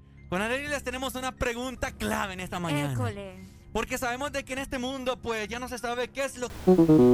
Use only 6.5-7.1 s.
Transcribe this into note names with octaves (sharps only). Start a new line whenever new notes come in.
F#3
E3
D#3
B2